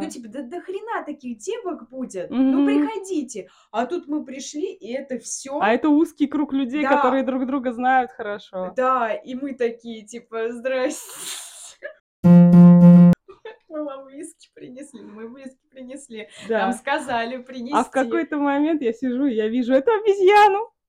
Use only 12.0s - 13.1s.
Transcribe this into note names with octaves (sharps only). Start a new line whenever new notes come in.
F3
F3
F3